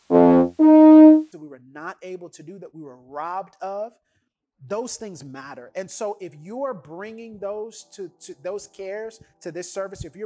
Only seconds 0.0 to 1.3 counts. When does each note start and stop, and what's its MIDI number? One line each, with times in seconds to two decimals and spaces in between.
0.11 0.41 41
0.60 1.16 63